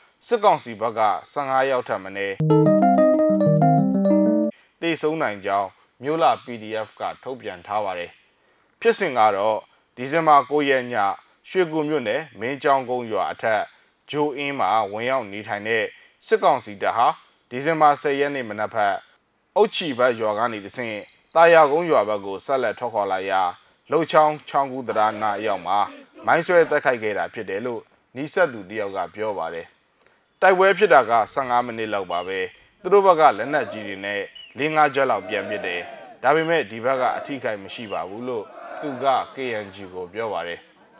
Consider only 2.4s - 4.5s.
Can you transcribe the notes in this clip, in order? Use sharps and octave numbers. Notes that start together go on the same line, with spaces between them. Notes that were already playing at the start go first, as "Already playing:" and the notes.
Already playing: D#3
D#4 A4
G3 D#5
C4 F5
D#4 D#5
D#4
D#5
G3
D5
D#3
C4 F5
G3
G3
D5
D#4
A3